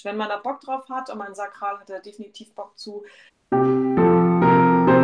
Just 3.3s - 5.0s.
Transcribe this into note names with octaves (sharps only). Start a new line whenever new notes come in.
C3 G4
F3 A4
C3 A#4
C3 C5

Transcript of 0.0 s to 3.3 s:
Wenn man da Bock drauf hat und mein Sakral hat da definitiv Bock zu,